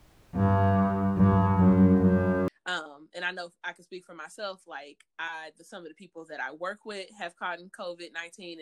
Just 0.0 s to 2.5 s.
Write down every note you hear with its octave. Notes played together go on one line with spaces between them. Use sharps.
G2
G2
F#2
F#2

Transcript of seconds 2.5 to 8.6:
Um, and I know I can speak for myself. Like I, the, some of the people that I work with have caught COVID nineteen,